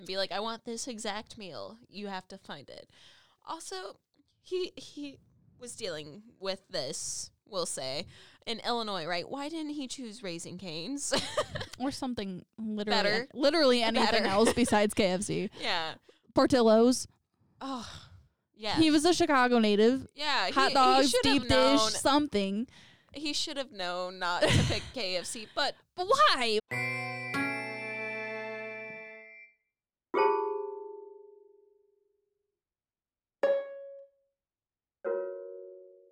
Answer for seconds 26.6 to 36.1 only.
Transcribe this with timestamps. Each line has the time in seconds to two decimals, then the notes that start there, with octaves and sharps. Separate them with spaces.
26.71 B2 B3 F#4 C5 F#5 B6 C7 D7
27.34 A3 C#4 A5 D7
30.14 F4 G4 G#4 C5 A5
33.43 C#5
35.05 F4 F#4 A#4 B4 C#5